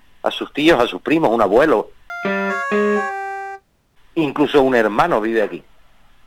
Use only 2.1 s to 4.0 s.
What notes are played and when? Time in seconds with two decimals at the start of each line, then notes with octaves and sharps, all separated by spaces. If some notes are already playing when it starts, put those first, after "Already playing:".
Already playing: F5
2.25 G3
2.49 C#5
2.72 G#3
2.95 G4